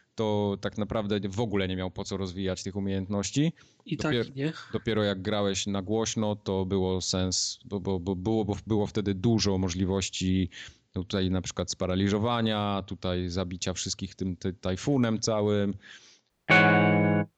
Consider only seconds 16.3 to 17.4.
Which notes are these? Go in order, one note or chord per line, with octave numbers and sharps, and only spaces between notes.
G#2 E3 C#5 F#5